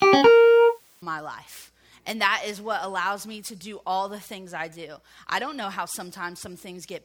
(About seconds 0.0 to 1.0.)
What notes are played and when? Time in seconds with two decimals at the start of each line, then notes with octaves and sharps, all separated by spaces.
0.02 G4
0.13 C#4
0.24 A#4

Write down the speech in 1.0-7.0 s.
my life. And that is what allows me to do all the things I do. I don't know how sometimes some things get